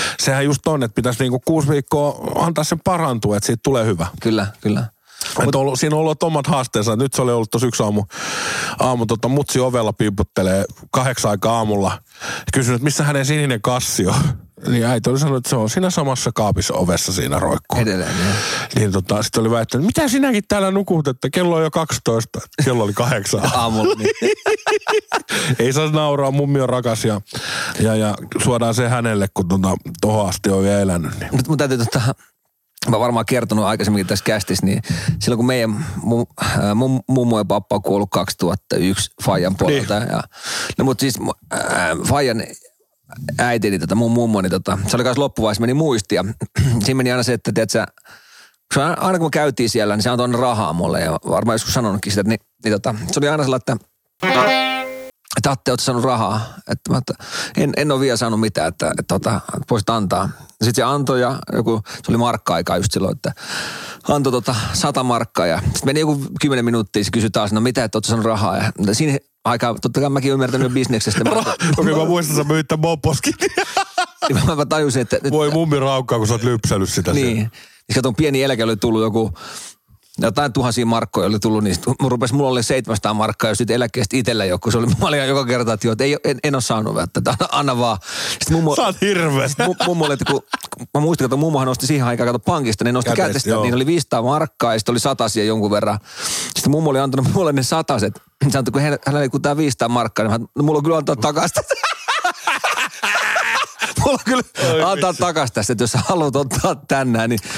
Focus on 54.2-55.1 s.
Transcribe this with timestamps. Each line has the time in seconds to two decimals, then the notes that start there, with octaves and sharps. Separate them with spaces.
54.23 F#3
54.29 C4
54.35 B2
54.41 G#3
54.46 C4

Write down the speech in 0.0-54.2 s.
sehän just on, että pitäisi niin kuin kuusi viikkoa antaa sen parantua, että siitä tulee hyvä. Kyllä, kyllä. Mut, ollut, siinä on ollut omat haasteensa. Nyt se oli ollut tosi yksi aamu, aamu tota, mutsi ovella pimputtelee kahdeksan aikaa aamulla. Kysynyt, että missä hänen sininen kassi on. Niin äiti oli sanonut, että se on siinä samassa kaapissa ovessa siinä roikkuu. Edelleen, joo. Niin tota, sitten oli väittänyt, mitä sinäkin täällä nukut, että kello on jo 12. Kello oli kahdeksan. Aamulla, niin. Ei saa nauraa, mummi on rakas ja, ja, ja suodaan se hänelle, kun tota, tohon asti on vielä elänyt. Niin. Mutta mun täytyy tota, mä varmaan kertonut aikaisemmin tässä kästissä, niin silloin kun meidän mum, äh, mum, mummo ja pappa on kuollut 2001 Fajan puolelta. Niin. Ja, no mutta siis äh, Fajan äiti, niin tota, mun mummo, niin tota, se oli kanssa loppuvaiheessa meni muistia. Siinä meni aina se, että tiedät sä, se on aina kun me käytiin siellä, niin se antoi aina rahaa mulle ja varmaan joskus sanonutkin sitä, että niin, niin tota, se oli aina sellainen, että